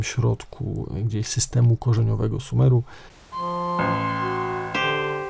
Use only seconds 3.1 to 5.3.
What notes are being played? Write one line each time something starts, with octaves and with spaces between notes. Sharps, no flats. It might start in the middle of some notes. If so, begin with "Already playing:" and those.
F3 C6
A1
F#4
D3 G4 C5